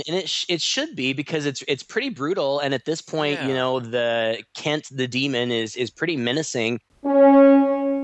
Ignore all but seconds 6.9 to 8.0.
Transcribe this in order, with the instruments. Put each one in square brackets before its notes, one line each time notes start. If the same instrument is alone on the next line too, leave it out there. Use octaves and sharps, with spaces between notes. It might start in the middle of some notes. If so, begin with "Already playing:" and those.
[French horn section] C#4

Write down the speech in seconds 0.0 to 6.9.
and it sh- it should be because it's it's pretty brutal, and at this point, Yeah. you know, the Kent the demon is is pretty menacing.